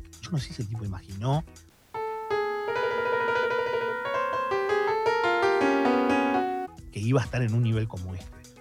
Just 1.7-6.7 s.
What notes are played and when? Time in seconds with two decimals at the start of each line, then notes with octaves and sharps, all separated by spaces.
1.94 A4
2.30 G#4
2.68 A#4
2.76 B4
2.83 A#4
2.91 B4
2.98 A#4
3.05 B4
3.12 A#4
3.20 B4
3.28 A#4
3.35 B4
3.43 A#4
3.50 B4
3.58 A#4
3.66 B4
3.73 A#4
3.81 B4
3.88 A#4
4.05 C#5
4.14 C5
4.33 C5
4.51 G4
4.69 G#4
4.87 A4
5.06 A#4
5.24 F4
5.42 G4
5.61 C#4
5.85 B3
6.09 C#4
6.34 F#4